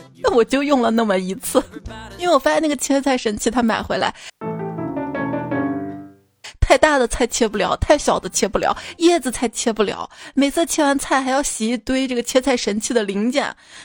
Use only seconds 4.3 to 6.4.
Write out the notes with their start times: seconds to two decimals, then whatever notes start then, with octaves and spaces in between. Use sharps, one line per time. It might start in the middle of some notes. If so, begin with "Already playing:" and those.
4.41 A2 E3 A3 A4
4.59 G4
4.78 D2 C#3 F#3 E4
4.96 D4
5.14 E2 B2 A3 C#4
5.33 D4
5.51 G2 D3 G3 C#4